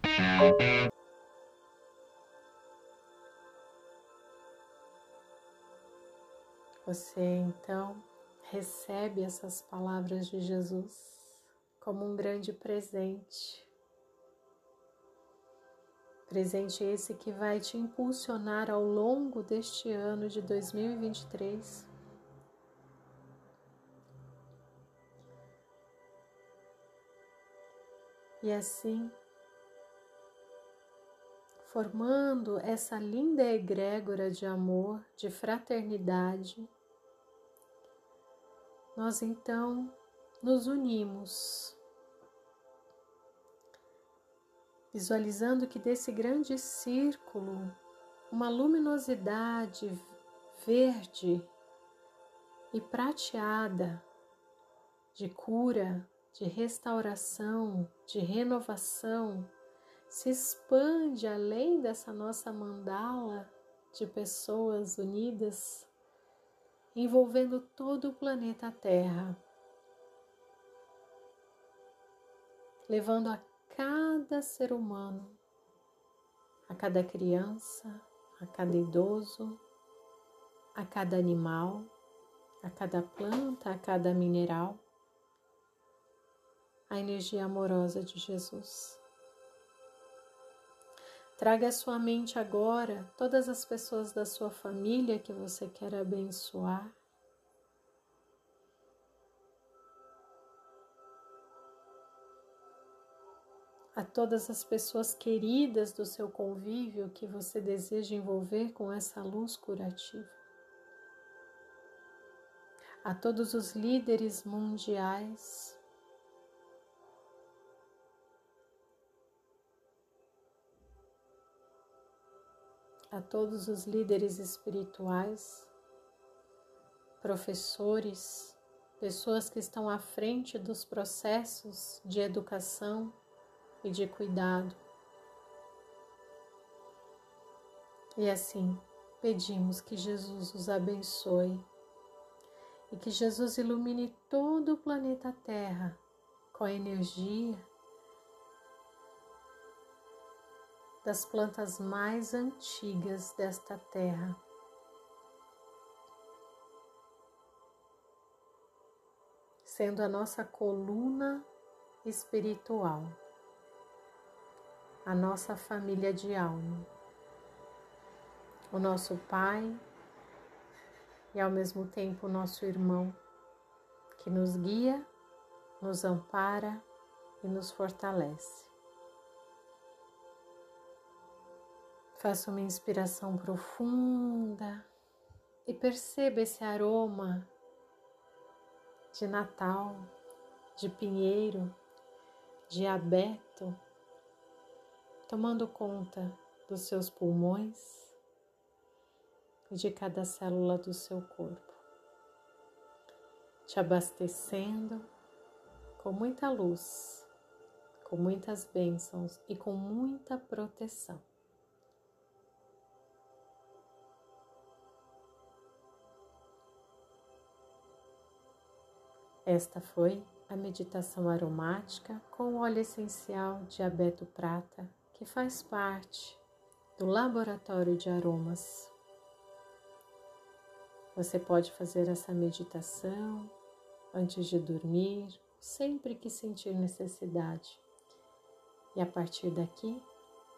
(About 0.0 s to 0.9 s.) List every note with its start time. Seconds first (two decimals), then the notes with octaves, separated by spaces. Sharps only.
0.05 D#4
0.18 F#2
0.39 G#4 D5 C6
0.60 B2